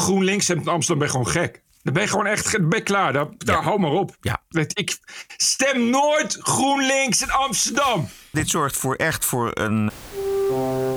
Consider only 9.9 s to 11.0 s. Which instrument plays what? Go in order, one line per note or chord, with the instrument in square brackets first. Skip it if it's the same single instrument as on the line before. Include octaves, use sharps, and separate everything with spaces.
[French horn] G4
[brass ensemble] C3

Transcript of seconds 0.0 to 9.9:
GroenLinks stemt in Amsterdam, ben je gewoon gek. Dan ben je gewoon echt dan ben je klaar. Daar, daar hou maar op. Ja. Ik stem nooit GroenLinks in Amsterdam. Dit zorgt voor echt voor een